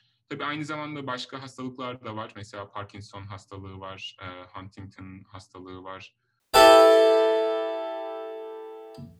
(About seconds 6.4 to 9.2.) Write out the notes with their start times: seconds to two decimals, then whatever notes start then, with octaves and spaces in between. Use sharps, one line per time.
6.54 E4 G4 A4 B4 E5 G5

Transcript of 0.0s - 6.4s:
Tabii aynı zamanda başka hastalıklar da var. Mesela Parkinson hastalığı var, e, Huntington hastalığı var.